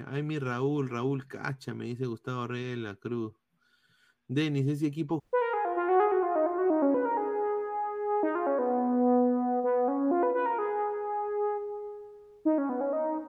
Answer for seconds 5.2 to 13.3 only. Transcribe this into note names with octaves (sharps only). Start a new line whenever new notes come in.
B4
A#4
G#4
F4
F4
F#4
G#4
F#4
F4
D#4
F4
F#4
D#4
C#4
B4
A#4
G#4
D#4
F4
C#4
B3
B3
C#4
F4
B4
B4
A#4
G#4
D#4
C#4
B3
C#4
D#4